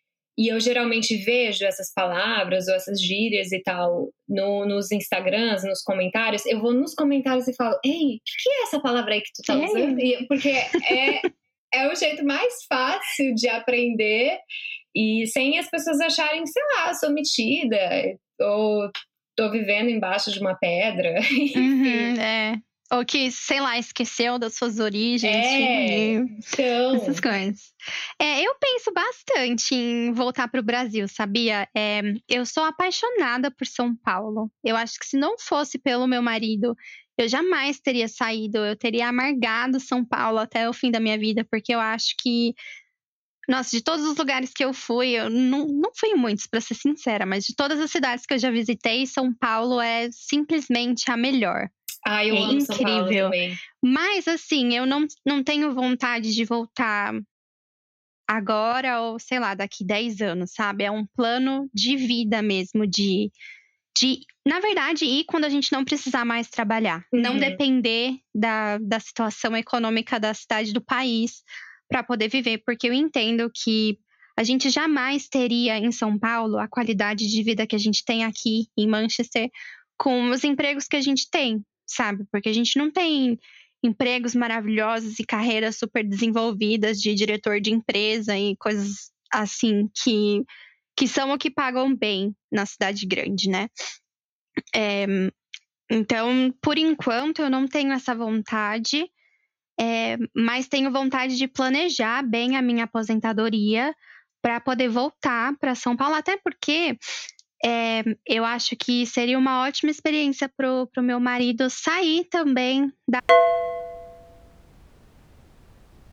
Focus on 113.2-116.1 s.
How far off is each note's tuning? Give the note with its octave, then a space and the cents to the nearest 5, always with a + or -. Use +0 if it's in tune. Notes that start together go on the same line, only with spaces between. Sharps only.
B4 +0 E5 +45 C6 +40